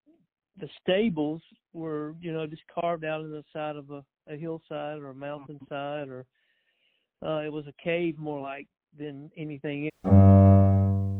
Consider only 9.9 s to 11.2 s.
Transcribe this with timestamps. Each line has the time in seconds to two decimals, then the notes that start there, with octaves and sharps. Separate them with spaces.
10.06 G2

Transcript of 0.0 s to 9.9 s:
the stables were, you know, just carved out in the side of a, a hillside or a mountainside, or uh, it was a cave more like than anything